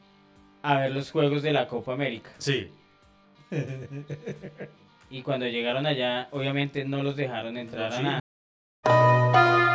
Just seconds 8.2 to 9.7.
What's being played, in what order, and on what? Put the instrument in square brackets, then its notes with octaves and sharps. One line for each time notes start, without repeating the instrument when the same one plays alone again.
[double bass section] B2 [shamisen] D#3 D4 [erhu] D#5 [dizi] B5
[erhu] F4 [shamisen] F#5 [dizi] D#6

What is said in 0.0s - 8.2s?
A ver los juegos de la Copa América. Sí. Y cuando llegaron allá, obviamente no los dejaron entrar Sí, a nada.